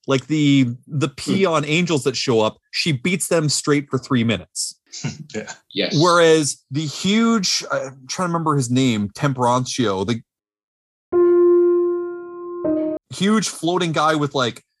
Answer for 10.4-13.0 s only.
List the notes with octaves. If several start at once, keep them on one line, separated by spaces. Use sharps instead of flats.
F4
D#4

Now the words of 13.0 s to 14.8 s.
huge floating guy with like